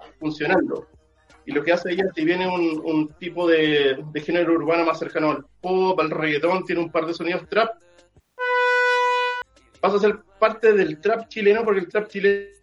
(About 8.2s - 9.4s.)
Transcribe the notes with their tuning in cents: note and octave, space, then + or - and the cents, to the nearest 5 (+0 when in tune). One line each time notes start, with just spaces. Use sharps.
B4 +0